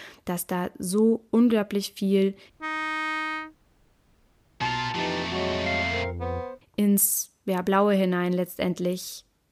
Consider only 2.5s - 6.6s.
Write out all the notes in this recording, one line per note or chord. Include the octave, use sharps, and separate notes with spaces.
D#4
B1 A#2 F4 A5
F2 A#2 E3 A3 D#4 G4
F#3 G#3 F#4
F5
C4 A#4
B3 C5